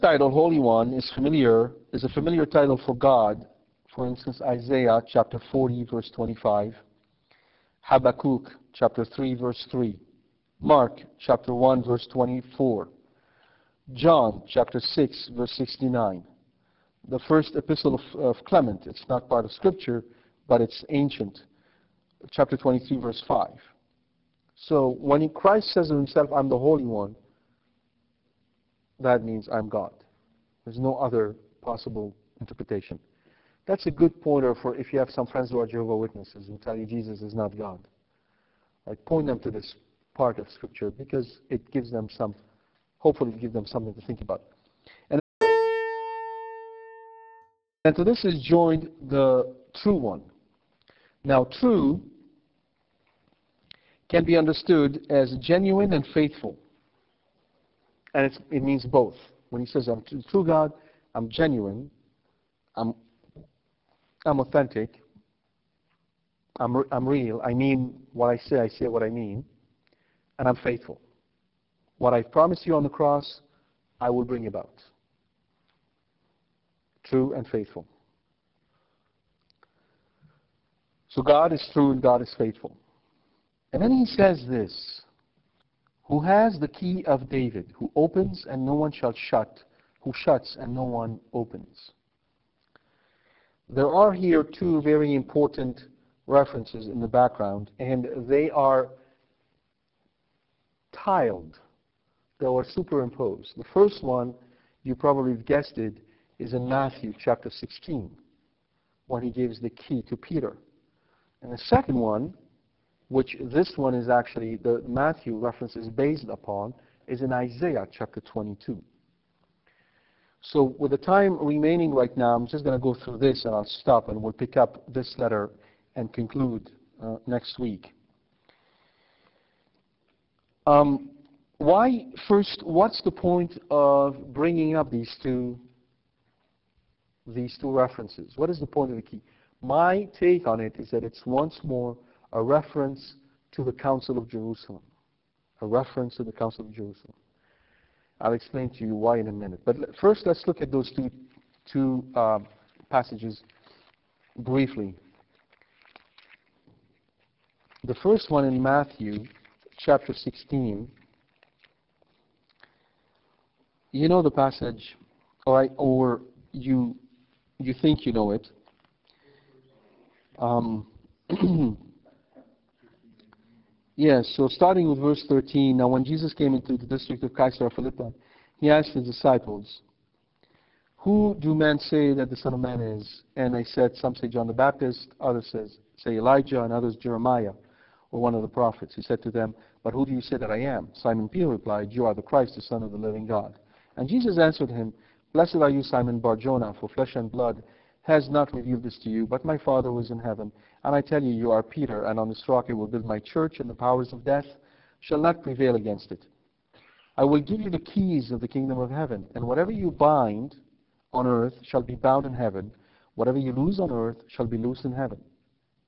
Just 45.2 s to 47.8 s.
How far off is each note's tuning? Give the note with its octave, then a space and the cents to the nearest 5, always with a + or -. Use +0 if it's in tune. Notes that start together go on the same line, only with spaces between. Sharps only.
A4 +35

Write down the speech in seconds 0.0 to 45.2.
title, Holy One, is familiar, is a familiar title for God. For instance, Isaiah chapter 40, verse 25. Habakkuk chapter 3, verse 3. Mark chapter 1, verse 24. John chapter 6, verse 69. The first epistle of, of Clement. It's not part of Scripture, but it's ancient. Chapter 23, verse 5. So when Christ says of himself, I'm the Holy One, that means I'm God. There's no other possible interpretation. That's a good pointer for if you have some friends who are Jehovah Witnesses who tell you Jesus is not God. Like point them to this part of Scripture because it gives them some, hopefully give them something to think about. And